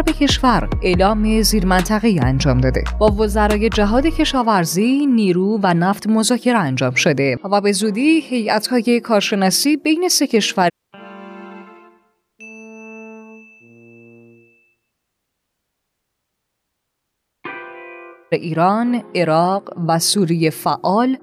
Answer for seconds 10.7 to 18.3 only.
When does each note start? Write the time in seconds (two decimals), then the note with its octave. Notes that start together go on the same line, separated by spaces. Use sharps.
10.94 G3 A3 F4 A4
12.40 A3 E7
13.61 A#2
17.45 F4 G4 B4 C5 E5 G5